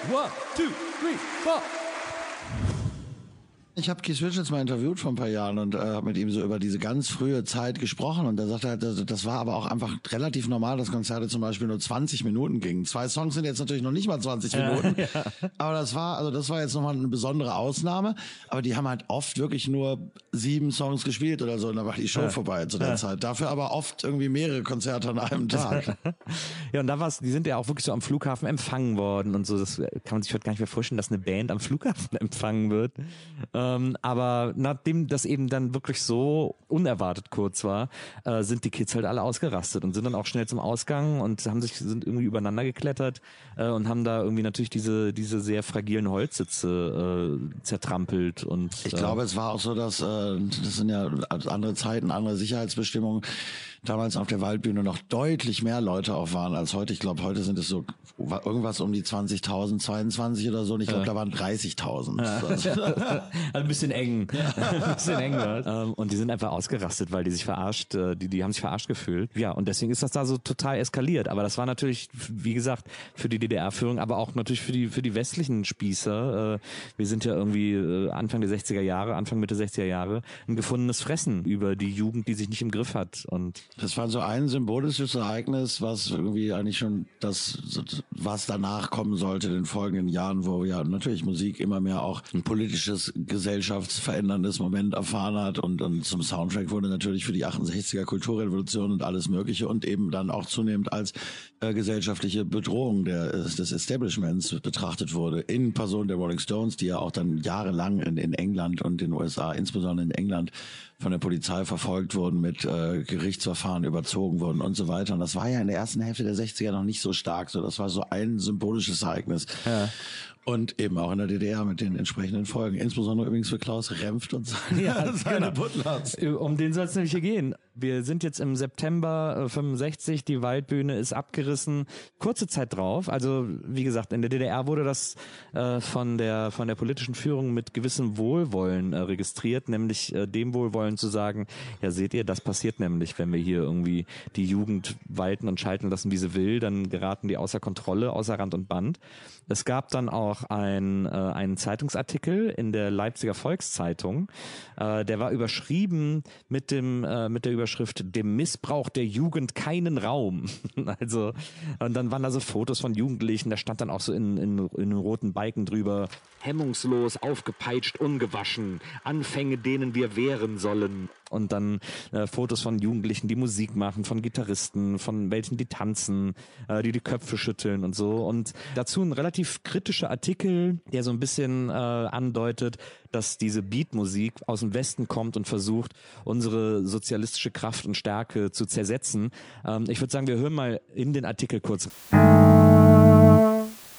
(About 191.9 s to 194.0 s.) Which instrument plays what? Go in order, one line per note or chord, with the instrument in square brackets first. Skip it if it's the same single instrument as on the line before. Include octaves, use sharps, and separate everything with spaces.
[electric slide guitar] G2 D#3 G#3 [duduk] A3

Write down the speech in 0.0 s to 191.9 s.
one, two, three, four. Ich habe Keith Richards mal interviewt vor ein paar Jahren und äh, habe mit ihm so über diese ganz frühe Zeit gesprochen und er sagte, halt, das, das war aber auch einfach relativ normal, dass Konzerte zum Beispiel nur 20 Minuten gingen. Zwei Songs sind jetzt natürlich noch nicht mal 20 Minuten, aber das war also das war jetzt nochmal eine besondere Ausnahme. Aber die haben halt oft wirklich nur sieben Songs gespielt oder so und dann war die Show vorbei zu der Zeit. Dafür aber oft irgendwie mehrere Konzerte an einem Tag. Ja, und da war's, die sind ja auch wirklich so am Flughafen empfangen worden und so. Das kann man sich heute gar nicht mehr vorstellen, dass eine Band am Flughafen empfangen wird. Ähm, aber nachdem das eben dann wirklich so unerwartet kurz war, äh, sind die Kids halt alle ausgerastet und sind dann auch schnell zum Ausgang und haben sich, sind irgendwie übereinander geklettert äh, und haben da irgendwie natürlich diese, diese sehr fragilen Holzsitze äh, zertrampelt und Ich glaube, es war auch so, dass äh, das sind ja andere Zeiten, andere Sicherheitsbestimmungen. Damals auf der Waldbühne noch deutlich mehr Leute auch waren als heute. Ich glaube, heute sind es so irgendwas um die 20.000, 22 oder so. Und ich glaube, da waren 30.000. Also, Also ein bisschen eng. ein bisschen eng was. Ähm, und die sind einfach ausgerastet, weil die sich verarscht, äh, die, die haben sich verarscht gefühlt. Ja, und deswegen ist das da so total eskaliert. Aber das war natürlich, wie gesagt, für die DDR-Führung, aber auch natürlich für die, für die westlichen Spießer. Äh, wir sind ja irgendwie äh, Anfang der 60er Jahre, Anfang Mitte 60er Jahre, ein gefundenes Fressen über die Jugend, die sich nicht im Griff hat. Und Das war so ein symbolisches Ereignis, was irgendwie eigentlich schon das, was danach kommen sollte in den folgenden Jahren, wo ja natürlich Musik immer mehr auch ein politisches, gesellschaftsveränderndes Moment erfahren hat und, und zum Soundtrack wurde natürlich für die 68er Kulturrevolution und alles Mögliche und eben dann auch zunehmend als äh, gesellschaftliche Bedrohung der, des Establishments betrachtet wurde. In Person der Rolling Stones, die ja auch dann jahrelang in, in England und in den USA, insbesondere in England, von der Polizei verfolgt wurden, mit äh, Gerichtsverfahren überzogen wurden und so weiter. Und das war ja in der ersten Hälfte der 60er noch nicht so stark. So, das war so ein symbolisches Ereignis. Ja. Und eben auch in der DDR mit den entsprechenden Folgen. Insbesondere übrigens für Klaus Remft und seine, Ja, seine genau. Butlers. Um den soll es nämlich hier gehen. Wir sind jetzt im September äh, 65, die Waldbühne ist abgerissen. Kurze Zeit drauf, also wie gesagt, in der DDR wurde das äh, von der von der politischen Führung mit gewissem Wohlwollen äh, registriert, nämlich äh, dem Wohlwollen zu sagen, ja seht ihr, das passiert nämlich, wenn wir hier irgendwie die Jugend walten und schalten lassen, wie sie will, dann geraten die außer Kontrolle, außer Rand und Band. Es gab dann auch ein, äh, einen Zeitungsartikel in der Leipziger Volkszeitung, äh, der war überschrieben mit dem äh, mit der Überschrift dem Missbrauch der Jugend keinen Raum. also und dann waren da so Fotos von Jugendlichen, da stand dann auch so in, in, in roten Balken drüber hemmungslos, aufgepeitscht, ungewaschen, Anfänge, denen wir wehren sollen. Und dann äh, Fotos von Jugendlichen, die Musik machen, von Gitarristen, von welchen die tanzen, äh, die die Köpfe schütteln und so. Und dazu ein relativ kritischer Artikel, der so ein bisschen äh, andeutet, dass diese Beatmusik aus dem Westen kommt und versucht, unsere sozialistische Kraft und Stärke zu zersetzen. Ähm, ich würde sagen, wir hören mal in den Artikel kurz